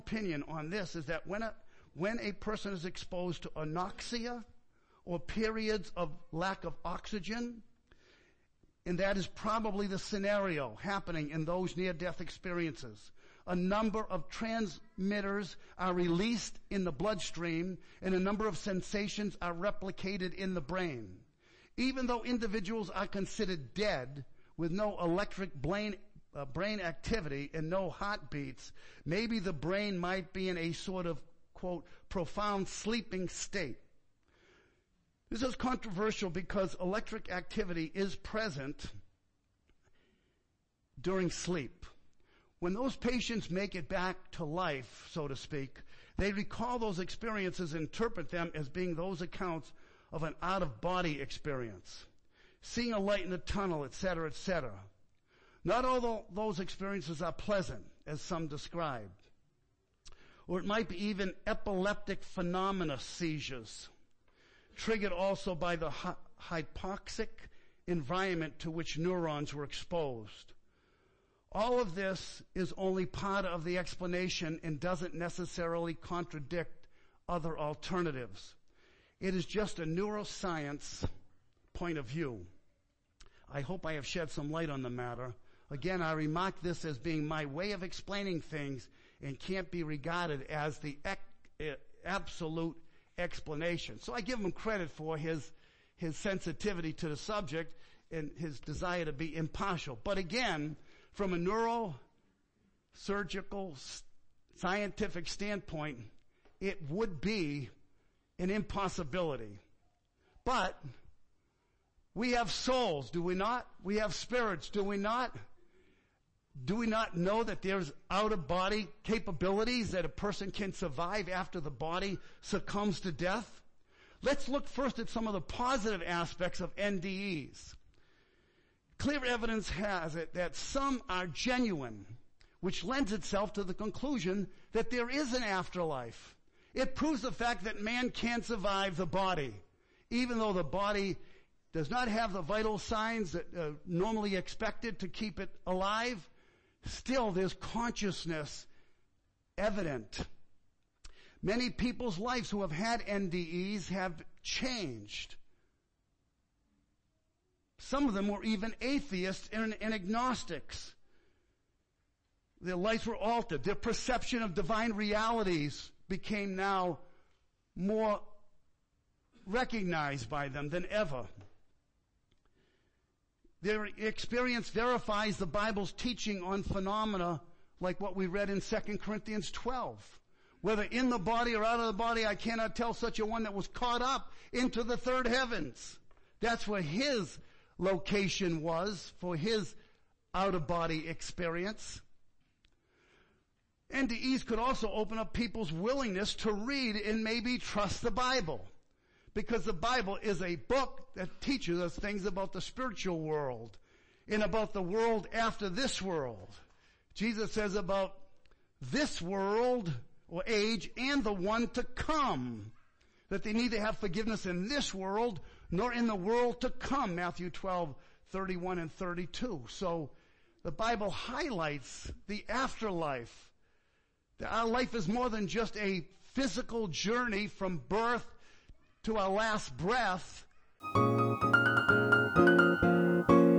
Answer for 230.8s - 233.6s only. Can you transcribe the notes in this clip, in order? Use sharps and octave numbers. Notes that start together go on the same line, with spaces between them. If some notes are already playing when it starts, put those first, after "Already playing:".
Already playing: D#6
A#2 G#3 C#4 C#6
D#6
A#2 G#3 C#4 D#6
F6
F#6
F6
A#2 G#3 C#4 F6
F6
F3 A#3 C#4 F4 D#6
F#6
F6
F3 A#3 C#4 F4
F3 A#3 C#4 F4 C#6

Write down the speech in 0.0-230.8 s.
opinion on this is that when a, when a person is exposed to anoxia or periods of lack of oxygen, and that is probably the scenario happening in those near-death experiences. A number of transmitters are released in the bloodstream and a number of sensations are replicated in the brain. Even though individuals are considered dead with no electric brain, uh, brain activity and no heartbeats, maybe the brain might be in a sort of quote, profound sleeping state. This is controversial because electric activity is present during sleep. When those patients make it back to life, so to speak, they recall those experiences, interpret them as being those accounts of an out of body experience. Seeing a light in the tunnel, etc., etc. Not all those experiences are pleasant, as some described. Or it might be even epileptic phenomena seizures triggered also by the hypoxic environment to which neurons were exposed. All of this is only part of the explanation and doesn't necessarily contradict other alternatives. It is just a neuroscience point of view. I hope I have shed some light on the matter. Again, I remark this as being my way of explaining things and can't be regarded as the ec- eh, absolute explanation. So I give him credit for his, his sensitivity to the subject and his desire to be impartial. But again, from a neurosurgical scientific standpoint, it would be an impossibility. But we have souls, do we not? We have spirits, do we not? Do we not know that there's out of body capabilities that a person can survive after the body succumbs to death? Let's look first at some of the positive aspects of NDEs. Clear evidence has it that some are genuine, which lends itself to the conclusion that there is an afterlife. It proves the fact that man can survive the body, even though the body does not have the vital signs that are normally expected to keep it alive still there's consciousness evident. Many people's lives who have had NDEs have changed. Some of them were even atheists and, and agnostics. Their lives were altered. Their perception of divine realities became now more recognized by them than ever. Their experience verifies the Bible's teaching on phenomena like what we read in 2 Corinthians 12. Whether in the body or out of the body, I cannot tell such a one that was caught up into the third heavens. That's where his location was for his out of body experience. NDEs could also open up people's willingness to read and maybe trust the Bible. Because the Bible is a book that teaches us things about the spiritual world and about the world after this world. Jesus says about this world or age and the one to come. That they neither have forgiveness in this world nor in the world to come. Matthew 12, 31 and 32. So the Bible highlights the afterlife. That our life is more than just a physical journey from birth to our last breath,